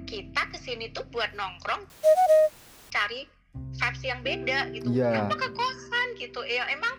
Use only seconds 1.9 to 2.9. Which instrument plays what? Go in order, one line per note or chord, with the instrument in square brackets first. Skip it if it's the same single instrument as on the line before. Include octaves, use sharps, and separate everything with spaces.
[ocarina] D#5
F#5
D#5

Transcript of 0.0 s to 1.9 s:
kita ke sini tuh buat nongkrong